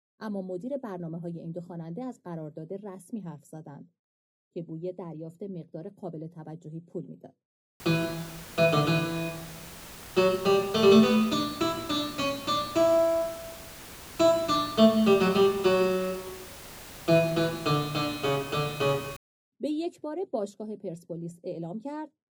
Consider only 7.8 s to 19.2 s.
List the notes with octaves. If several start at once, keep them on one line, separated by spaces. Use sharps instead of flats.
E3
E3
D3
E3
F#3
G3
A3
G3
A3
B3
D4
E4
D4
C#4
D4
E4
E4
D4
A3
G3
F#3
G3
F#3
E3
E3
D3
D3
C#3
D3
C#3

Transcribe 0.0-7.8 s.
اما مدیر برنامه های این دو خواننده از قرارداد رسمی حرف زدند که بوی دریافت مقدار قابل توجهی پول می‌داد.